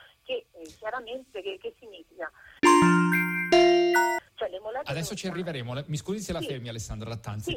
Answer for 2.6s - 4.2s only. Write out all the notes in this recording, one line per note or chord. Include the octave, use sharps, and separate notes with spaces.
D4 F4 A#5 C6 A6
F3
G6 C7 D7
F4 E5 F5
A#5 F#6 B6